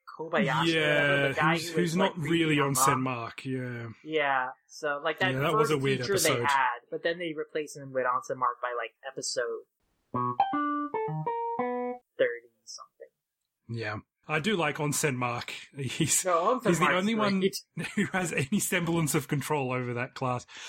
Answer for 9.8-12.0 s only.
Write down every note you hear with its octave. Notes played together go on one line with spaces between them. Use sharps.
B2
G5
D4
A4
D#3
A#4
B3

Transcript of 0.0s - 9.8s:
Kobayashi. yeah, the guy who's, who who's was, not really on them up. Senmark. Yeah, Yeah, so like that, Yeah, that first was a weird teacher episode. they had, but then they replaced him with Onsen Mark by like episode